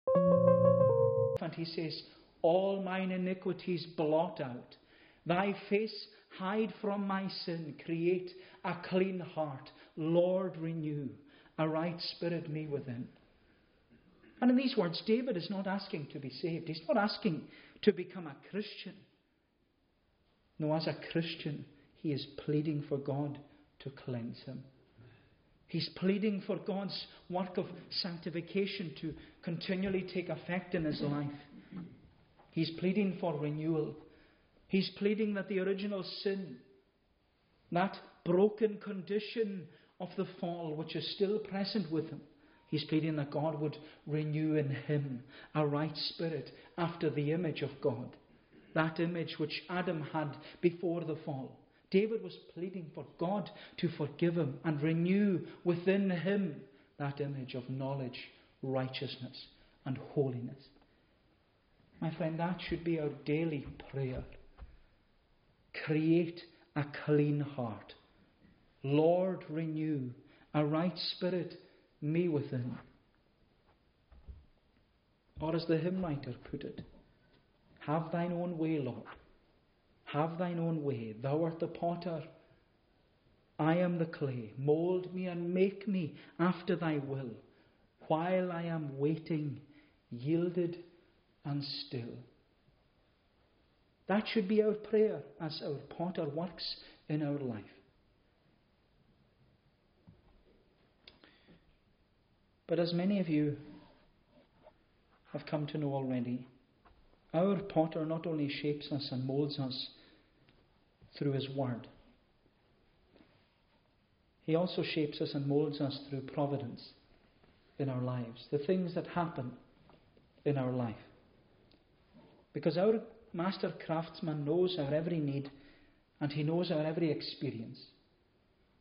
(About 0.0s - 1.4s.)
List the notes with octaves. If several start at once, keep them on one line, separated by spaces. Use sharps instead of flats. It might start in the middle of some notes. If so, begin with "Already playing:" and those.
C5
F3 C#5
C5
A#2
C5
A#2
C#5
C#3 C5
A#4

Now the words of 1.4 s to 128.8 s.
And he says, All mine iniquities blot out Thy face hide from my sin. Create a clean heart. Lord, renew a right spirit me within. And in these words, David is not asking to be saved. He's not asking to become a Christian. No, as a Christian, he is pleading for God to cleanse him. He's pleading for God's work of sanctification to continually take effect in his life. He's pleading for renewal. He's pleading that the original sin, that broken condition of the fall, which is still present with him, he's pleading that God would renew in him a right spirit after the image of God, that image which Adam had before the fall. David was pleading for God to forgive him and renew within him that image of knowledge, righteousness, and holiness. My friend, that should be our daily prayer Create a clean heart. Lord, renew a right spirit me within. Or as the hymn writer put it, have thine own way, Lord. Have thine own way. Thou art the potter. I am the clay. Mould me and make me after thy will, while I am waiting, yielded and still. That should be our prayer as our potter works in our life. But as many of you have come to know already, our potter not only shapes us and molds us through his word, he also shapes us and molds us through providence in our lives, the things that happen in our life. Because our master craftsman knows our every need and he knows our every experience.